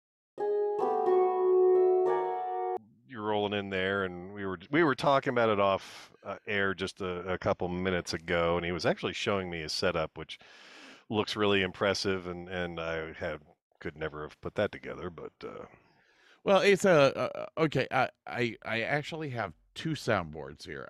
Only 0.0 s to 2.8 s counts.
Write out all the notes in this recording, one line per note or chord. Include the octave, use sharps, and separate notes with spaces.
G#4 D#5
A3 B3 G4
F#4 C#6
E5
A#4 D5 F#5 G#5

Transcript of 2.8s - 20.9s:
you're rolling in there, and we were we were talking about it off uh, air just a, a couple minutes ago, and he was actually showing me his setup, which looks really impressive, and and I had could never have put that together, but uh, well it's a uh, okay I, I i actually have two soundboards here.